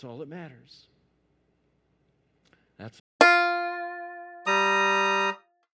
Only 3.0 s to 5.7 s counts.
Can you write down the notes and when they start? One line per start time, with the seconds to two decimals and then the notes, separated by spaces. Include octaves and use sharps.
3.21 F4
4.46 G3 A#5 D#6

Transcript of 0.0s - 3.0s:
all that matters. That's